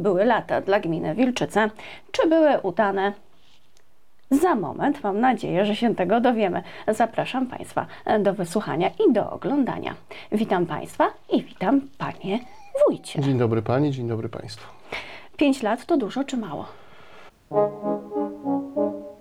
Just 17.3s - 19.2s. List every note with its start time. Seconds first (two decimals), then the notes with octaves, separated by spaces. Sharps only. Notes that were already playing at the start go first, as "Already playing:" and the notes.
17.50 E2 D3 G#3
17.82 E3 G#3 C#4 G#4
18.12 G#3 D4 G#4
18.44 B2 F#3 C#4
18.75 A2 G#3 D4 G#4 D5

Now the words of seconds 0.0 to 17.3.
były lata dla gminy Wilczyce, czy były udane za moment mam nadzieję, że się tego dowiemy. Zapraszam Państwa do wysłuchania i do oglądania. Witam Państwa i witam Panie Wójcie. Dzień dobry Pani, dzień dobry Państwu. Pięć lat to dużo czy mało?